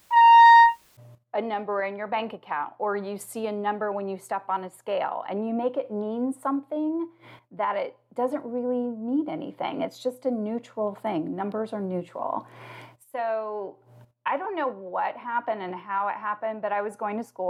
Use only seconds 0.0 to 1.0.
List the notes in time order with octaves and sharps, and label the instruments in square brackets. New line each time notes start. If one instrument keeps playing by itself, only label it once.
[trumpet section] A#5